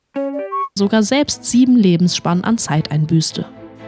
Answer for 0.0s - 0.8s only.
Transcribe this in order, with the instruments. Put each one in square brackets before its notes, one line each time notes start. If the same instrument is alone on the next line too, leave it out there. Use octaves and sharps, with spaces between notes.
[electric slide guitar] C#4 [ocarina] C#5
[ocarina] D5
[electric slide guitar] G4
[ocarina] C#6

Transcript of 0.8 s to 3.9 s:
sogar selbst sieben Lebensspannen an Zeit einbüßte.